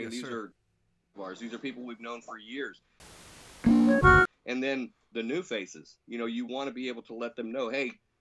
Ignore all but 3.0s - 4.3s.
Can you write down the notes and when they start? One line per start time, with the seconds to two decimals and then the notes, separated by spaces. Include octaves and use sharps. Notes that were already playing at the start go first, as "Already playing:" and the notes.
3.66 A#3 C4 D4
3.86 C#5
4.02 F#1 D2 F#4 C#6 F6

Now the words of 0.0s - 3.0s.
Yes, these sir. are ours. These are people we've known for years.